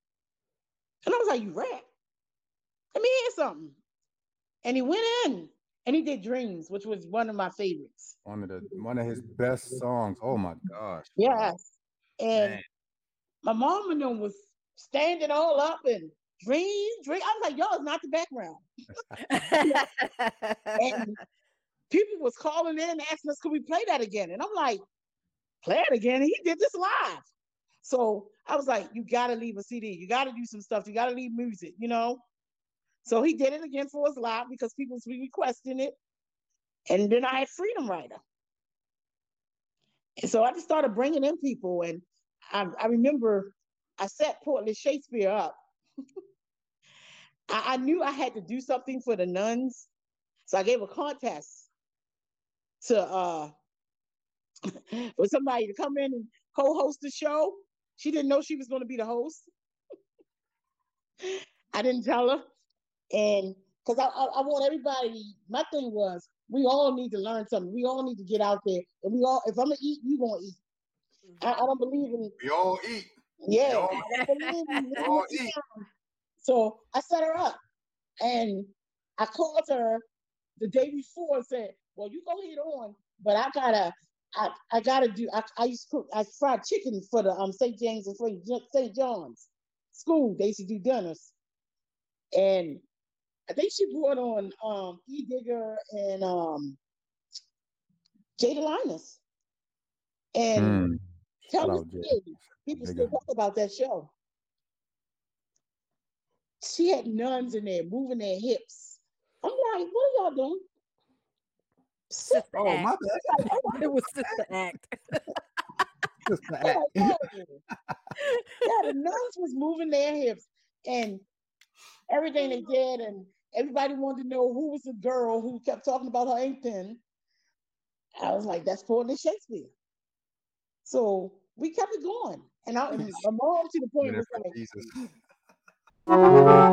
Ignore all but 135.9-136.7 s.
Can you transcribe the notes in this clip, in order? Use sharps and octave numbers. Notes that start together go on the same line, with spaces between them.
F#3 E4 F#4
F4 G4
C#3
F#4 G#4
F#3 G4 A4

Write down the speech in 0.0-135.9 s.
And I was like, you rap? Let me hear something. And he went in and he did Dreams, which was one of my favorites. One of the one of his best songs. Oh my gosh. Yes. And Man. my mom and them was standing all up and dreams, dream. I was like, y'all is not the background. and people was calling in asking us, could we play that again? And I'm like, play it again. And he did this live. So I was like, you gotta leave a CD, you gotta do some stuff, you gotta leave music, you know. So he did it again for us live because people was requesting it. And then I had Freedom Writer. And so I just started bringing in people. And I, I remember I set Portland Shakespeare up. I, I knew I had to do something for the nuns. So I gave a contest to uh for somebody to come in and co-host the show. She didn't know she was going to be the host. I didn't tell her. And because I, I, I, want everybody, my thing was we all need to learn something. We all need to get out there. And we all, if I'm gonna eat, you gonna eat. I, I don't believe in We all eat. Yeah. we all eat. So I set her up and I called her the day before and said, Well, you go ahead on, but I gotta I, I gotta do I, I used to cook I fried chicken for the um St. James and St. John's school. They used to do dinners. And I think she brought on um E Digger and um Jada Linus. And mm. tell me people still talk about that show. She had nuns in there moving their hips. I'm like, what are y'all doing? Sister oh, act. my bad. it was Sister Act. Sister oh, Act. yeah, the nuns was moving their hips and everything they did, and everybody wanted to know who was the girl who kept talking about her ink pen. I was like, that's Portland Shakespeare. So we kept it going. And I, my mom to the point was like, Jesus.